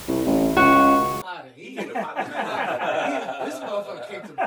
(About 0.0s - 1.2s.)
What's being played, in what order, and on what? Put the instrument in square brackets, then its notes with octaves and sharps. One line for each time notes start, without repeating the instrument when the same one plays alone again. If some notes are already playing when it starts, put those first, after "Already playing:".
[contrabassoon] C2
A1
[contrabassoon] C#2 [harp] F#4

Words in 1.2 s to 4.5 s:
potting. He, He he, came to pot. this motherfucker came to.